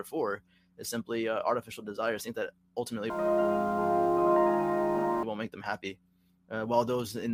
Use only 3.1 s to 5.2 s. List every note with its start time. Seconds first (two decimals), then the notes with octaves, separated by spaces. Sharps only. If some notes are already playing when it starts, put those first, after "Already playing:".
Already playing: F3 G#3 D#4 F5
3.19 D#5
3.38 G#2 F3 C4 F5
3.78 G#2 F3 C4
4.17 D#3 G#3 F4 D#5
4.27 F5
4.36 A#5
4.46 G#5
4.56 D#3 G#3 F4
4.94 A#2 A#3 D#4 A#5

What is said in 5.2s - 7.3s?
won't make them happy. Uh, while those in